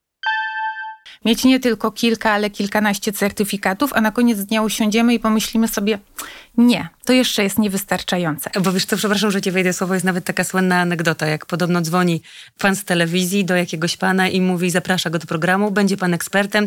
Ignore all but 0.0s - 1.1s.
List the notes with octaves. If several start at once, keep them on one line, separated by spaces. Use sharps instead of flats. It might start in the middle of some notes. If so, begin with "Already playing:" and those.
A5 G6